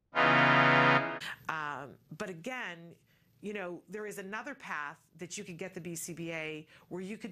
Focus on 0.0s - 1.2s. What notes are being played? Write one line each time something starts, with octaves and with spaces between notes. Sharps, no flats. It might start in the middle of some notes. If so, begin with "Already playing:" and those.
C#3 E3 B3 D#4 F4